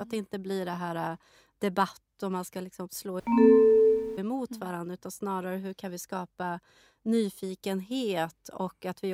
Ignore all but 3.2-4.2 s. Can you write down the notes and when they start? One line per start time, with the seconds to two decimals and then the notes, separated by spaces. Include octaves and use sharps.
3.27 A#3
3.32 C4
3.38 A4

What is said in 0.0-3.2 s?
Att det inte blir det här äh, debatt och man ska liksom slå